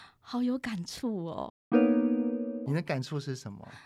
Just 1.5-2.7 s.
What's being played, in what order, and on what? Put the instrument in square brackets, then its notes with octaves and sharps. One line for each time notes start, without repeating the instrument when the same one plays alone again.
[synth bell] A#3 B3 D#4 A#4 B4 C#5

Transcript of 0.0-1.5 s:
好有感触哦。